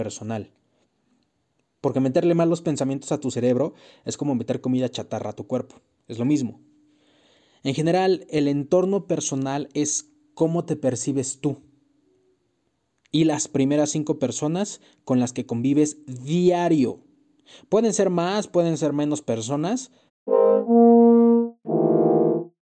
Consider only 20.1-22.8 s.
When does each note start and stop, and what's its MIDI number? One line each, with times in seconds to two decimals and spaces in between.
20.29 20.59 56
20.29 20.59 60
20.29 20.59 70
20.67 21.42 58
21.68 22.38 51
21.68 22.38 52
21.68 22.38 57
21.68 22.38 58
21.68 22.38 65
21.68 22.38 67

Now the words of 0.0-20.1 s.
personal. Porque meterle malos pensamientos a tu cerebro es como meter comida chatarra a tu cuerpo, es lo mismo. En general, el entorno personal es cómo te percibes tú. y las primeras cinco personas con las que convives diario. Pueden ser más, pueden ser menos personas,